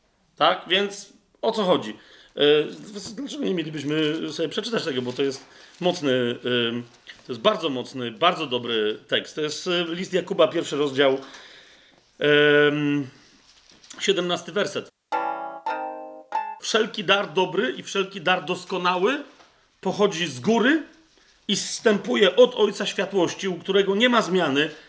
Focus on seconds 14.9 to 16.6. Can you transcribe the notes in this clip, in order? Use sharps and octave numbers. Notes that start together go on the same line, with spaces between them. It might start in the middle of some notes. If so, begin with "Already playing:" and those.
E3 G3 C#4 A5
D#3 C4 A5
G#3 A5